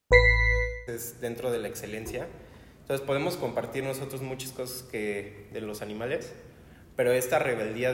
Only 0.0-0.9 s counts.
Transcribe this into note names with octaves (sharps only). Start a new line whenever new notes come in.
A1 B4 B6 C7